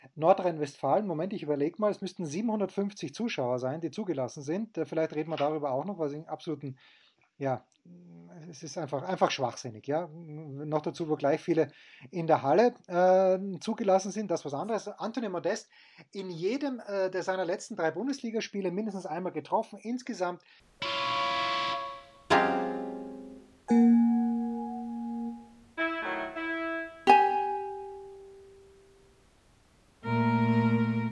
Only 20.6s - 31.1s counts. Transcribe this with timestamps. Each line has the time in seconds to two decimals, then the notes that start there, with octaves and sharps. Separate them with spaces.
20.82 E4 F4 C#5
22.30 F#3 G#3 C4 C#4 F4 G4
23.68 A#3 A#4 F#5 G#5
25.78 E4
26.03 D#3 F#3 A3 E4
26.36 E4
27.07 G4 G#5
30.05 A#2 A3 A#4